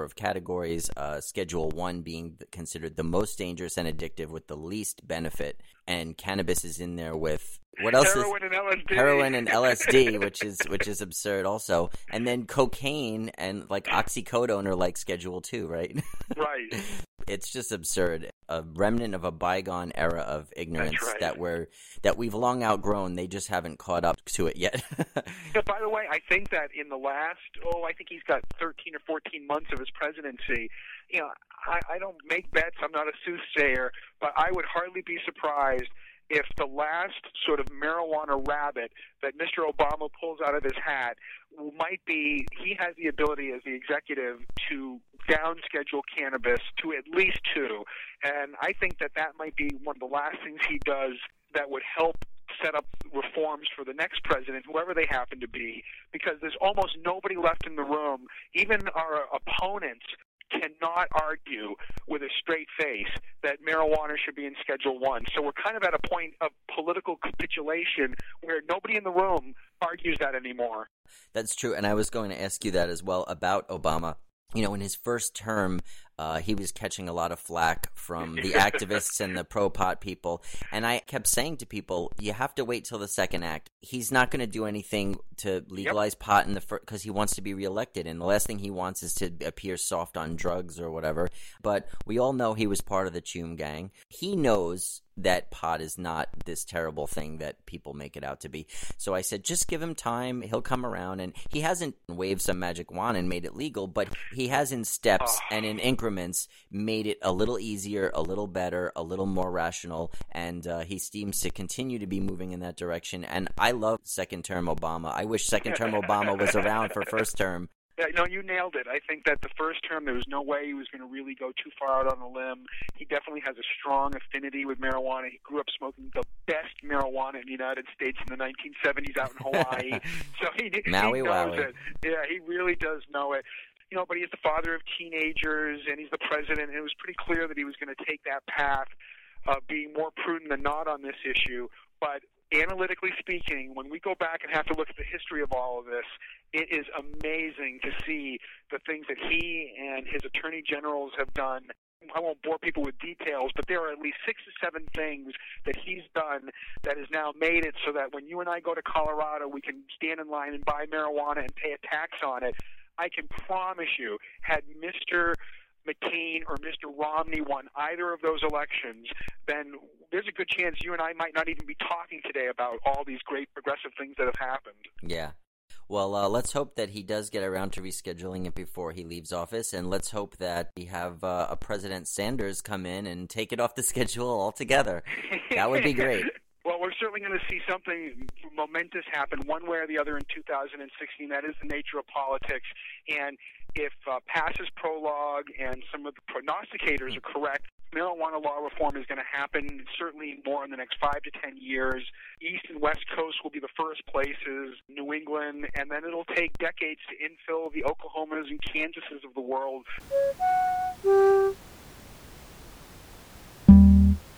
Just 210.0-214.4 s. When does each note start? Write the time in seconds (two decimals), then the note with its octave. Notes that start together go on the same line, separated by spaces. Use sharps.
210.12 C#5
210.40 F#5
211.04 G4
213.68 D#2 G3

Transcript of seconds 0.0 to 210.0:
of categories. Uh, Schedule 1 being considered the most dangerous and addictive with the least benefit. And cannabis is in there with what else Heroin is and LSD. heroin and LSD, which is which is absurd also. And then cocaine and like oxycodone are like Schedule 2, right? right. it's just absurd. A remnant of a bygone era of ignorance right. that we're that we've long outgrown. They just haven't caught up to it yet. Yeah, by the way, I think that in the last, oh, I think he's got 13 or 14 months of his presidency. You know, I, I don't make bets. I'm not a soothsayer, but I would hardly be surprised if the last sort of marijuana rabbit that Mr. Obama pulls out of his hat might be he has the ability as the executive to down schedule cannabis to at least two. And I think that that might be one of the last things he does that would help set up reforms for the next president, whoever they happen to be, because there's almost nobody left in the room. Even our opponents cannot argue with a straight face that marijuana should be in Schedule 1. So we're kind of at a point of political capitulation where nobody in the room argues that anymore. That's true, and I was going to ask you that as well about Obama. You know, in his first term, uh, he was catching a lot of flack from the activists and the pro pot people. And I kept saying to people, you have to wait till the second act. He's not going to do anything to legalize pot in the first, because he wants to be reelected. And the last thing he wants is to appear soft on drugs or whatever. But we all know he was part of the Choom gang. He knows that pot is not this terrible thing that people make it out to be. So I said, just give him time. He'll come around. And he hasn't waved some magic wand and made it legal, but he has in steps and in increments made it a little easier, a little better, a little more rational. And uh, he seems to continue to be moving in that direction. And I love second term Obama. I wish second term Obama was around for first term. Yeah, no, you nailed it. I think that the first term, there was no way he was going to really go too far out on a limb. He definitely has a strong affinity with marijuana. He grew up smoking the best marijuana in the United States in the 1970s out in Hawaii. so he, Maui he knows Wowie. it. Yeah, he really does know it. You know, but he's the father of teenagers, and he's the president, and it was pretty clear that he was going to take that path of being more prudent than not on this issue. But analytically speaking, when we go back and have to look at the history of all of this, it is amazing to see the things that he and his attorney generals have done. I won't bore people with details, but there are at least six or seven things that he's done that has now made it so that when you and I go to Colorado, we can stand in line and buy marijuana and pay a tax on it. I can promise you, had Mr. McCain or Mr. Romney won either of those elections, then there's a good chance you and I might not even be talking today about all these great progressive things that have happened. Yeah. Well, uh, let's hope that he does get around to rescheduling it before he leaves office, and let's hope that we have uh, a President Sanders come in and take it off the schedule altogether. That would be great. Well, we're certainly going to see something momentous happen one way or the other in 2016. That is the nature of politics. And if uh, Pass's prologue and some of the prognosticators are correct, marijuana law reform is going to happen certainly more in the next five to ten years. East and West Coast will be the first places, New England, and then it'll take decades to infill the Oklahomas and Kansases of the world.